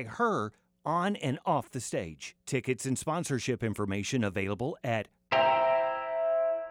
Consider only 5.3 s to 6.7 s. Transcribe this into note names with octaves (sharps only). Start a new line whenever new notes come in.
E4 C5 E5 G5 A#5